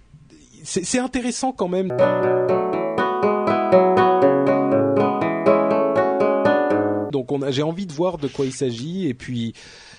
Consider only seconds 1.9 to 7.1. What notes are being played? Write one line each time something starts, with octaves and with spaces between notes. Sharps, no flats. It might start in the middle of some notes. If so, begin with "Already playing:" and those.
Already playing: B2
F#3 B3 D4
B2
F#3 A3
E3
B3 F#4
G#3
B3 E4
F#3
B3 F#4 C#5
C#3
G#3 C#4 F#4
A2
G#3 B3
E3
G#3 C#4 E4
A3
C#4 F#4
G#3
B3 D4
G#2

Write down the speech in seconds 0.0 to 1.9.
c'est intéressant quand même.